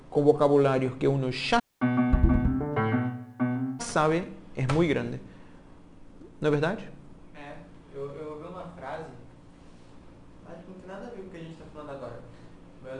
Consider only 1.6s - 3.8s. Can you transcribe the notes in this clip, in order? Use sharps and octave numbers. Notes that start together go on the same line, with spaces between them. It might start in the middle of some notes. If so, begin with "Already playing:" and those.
B2
B2
B2 C4
E4
B2 D4
C3 D4
D3
A2
B2
B2
C3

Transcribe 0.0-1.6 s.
con vocabularios que uno ya